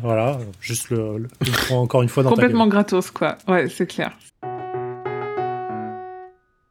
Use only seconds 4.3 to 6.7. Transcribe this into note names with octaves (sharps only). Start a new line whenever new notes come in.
B2 F#4
F#4
B2
B2 G#4
G#4
B2 F#4
A2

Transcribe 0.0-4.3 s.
Voilà, juste le, le- encore une fois dans Complètement gratos, quoi. Ouais, c'est clair.